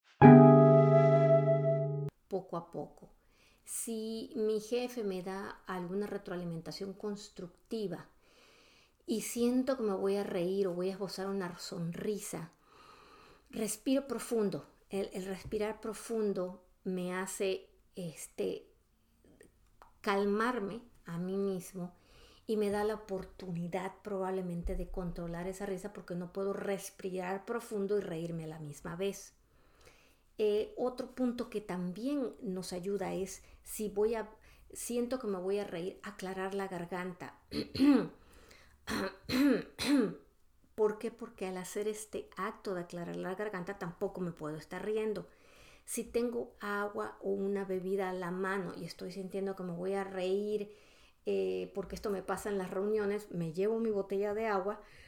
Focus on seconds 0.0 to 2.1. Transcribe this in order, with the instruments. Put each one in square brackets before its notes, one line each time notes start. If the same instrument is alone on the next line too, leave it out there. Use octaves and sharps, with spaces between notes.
[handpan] D3 G4 G#4 [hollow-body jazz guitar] B3 G5 G#5 [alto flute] E5